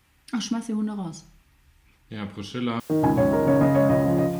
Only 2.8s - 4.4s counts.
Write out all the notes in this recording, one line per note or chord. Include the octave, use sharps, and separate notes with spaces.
D#3
C#2 G#5
C#2 C#5
G#3 A#4
C#3 C#5
C#3 D#5
G#3 C#5
C#2 D#5
F3
D#5